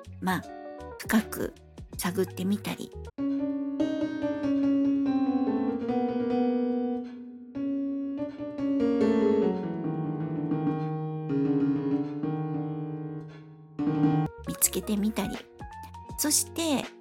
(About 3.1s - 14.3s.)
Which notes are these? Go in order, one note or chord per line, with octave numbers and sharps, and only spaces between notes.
C#4
D4
D#4
D#4
D4
C#4
C#4
C#4
C4
B3
A3
A#3
A#3
B3
B3
A#3
B3
C#4
D4
D4
C#4
A#3
A3
G#3
F#3
E3
D#3
D3
E3
D3
D#3
D#3
C#3
D3
C#3
C#3
D3
D#3
D3
D3
D#3
D3
D#3
D3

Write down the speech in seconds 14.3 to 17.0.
見つけてみたり。そして